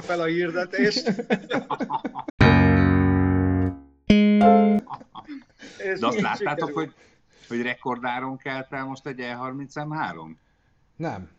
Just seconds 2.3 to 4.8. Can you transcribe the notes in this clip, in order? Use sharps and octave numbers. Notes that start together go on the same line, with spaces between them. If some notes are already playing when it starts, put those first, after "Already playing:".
C#2 F#2 A#3
G#3
A4 C5 F5